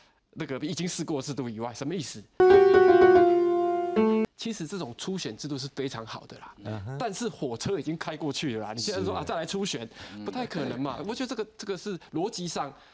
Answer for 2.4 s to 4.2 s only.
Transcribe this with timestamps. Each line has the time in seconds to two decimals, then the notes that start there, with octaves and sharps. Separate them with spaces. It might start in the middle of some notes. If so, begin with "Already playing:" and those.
Already playing: F#4
2.50 G4
2.53 F#4
2.74 F#4
2.88 F4
3.01 F#4
3.15 F4
3.96 A3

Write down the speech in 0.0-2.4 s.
那个已经试过制度以外，什么意思？